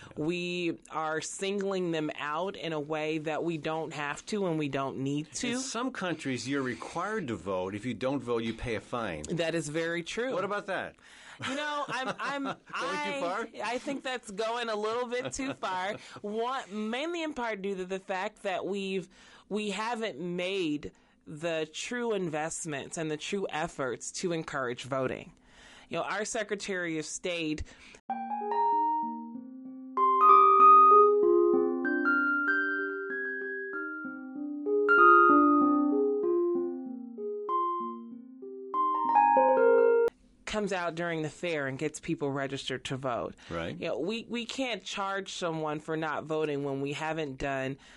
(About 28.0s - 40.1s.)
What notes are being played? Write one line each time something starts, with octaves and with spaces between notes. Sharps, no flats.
A#3 G5
G#5
G#4
A#5
D#4
A#3
C4
C4
G4 C6
D#6
G4 D6
C4 D#6
G#4
F4
C4
D4 G6
F6
D4
F6
G4 G6
F6
G4
G6
C4 G#6
G6
G4 G#6
D#4 F6
C4
D4
G#4
F6
F4 D#6
D4
C4
G#4
F4
C4
A#3
G#4
F4 C6
A#3
C4
G4
D#4 C6
A#5
C4 A#5
G#5
C4 C5
C5
A#4
G#4
A#4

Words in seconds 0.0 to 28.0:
We are singling them out in a way that we don't have to and we don't need to. in some countries, you're required to vote. If you don't vote, you pay a fine. that is very true. What about that? You know, I'm, I'm, I, far? I think that's going a little bit too far. One, mainly in part due to the fact that we've, we haven't made the true investments and the true efforts to encourage voting. You know, our Secretary of State